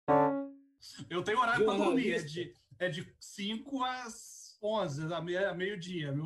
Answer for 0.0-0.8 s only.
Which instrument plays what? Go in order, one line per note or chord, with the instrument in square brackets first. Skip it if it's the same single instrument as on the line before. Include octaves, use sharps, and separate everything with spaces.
[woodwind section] D3 [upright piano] C#4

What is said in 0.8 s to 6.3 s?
eu tenho horário para dormir, é de, é de 5 às 11, a meio-dia, meu